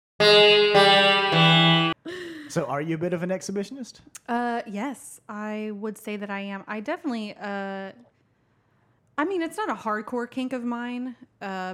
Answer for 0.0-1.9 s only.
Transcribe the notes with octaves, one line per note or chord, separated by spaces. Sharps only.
G#3
G3
E3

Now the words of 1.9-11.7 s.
So, are you a bit of an exhibitionist? Uh, yes, I would say that I am. I definitely, uh, I mean, it's not a hardcore kink of mine, uh,